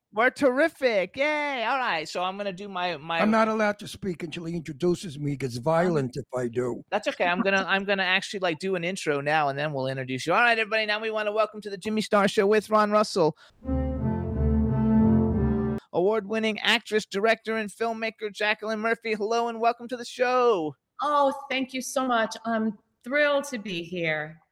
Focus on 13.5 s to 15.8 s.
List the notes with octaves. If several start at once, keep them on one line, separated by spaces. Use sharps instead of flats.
D2 C3 C4
F2 C3 A3
D2 C3 A3
C2 C3 A3
F2 C3
D2 C3 G3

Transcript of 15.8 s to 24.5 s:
award-winning actress, director, and filmmaker Jacqueline Murphy. Hello, and welcome to the show. Oh, thank you so much. I'm thrilled to be here.